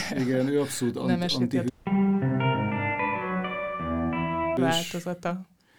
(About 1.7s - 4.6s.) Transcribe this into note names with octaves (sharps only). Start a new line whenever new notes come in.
G3
C3
A#4
G#2
D4
B4
F#3
D5
E2
E4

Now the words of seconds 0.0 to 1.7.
Igen, ő abszolút ant, nem antihős.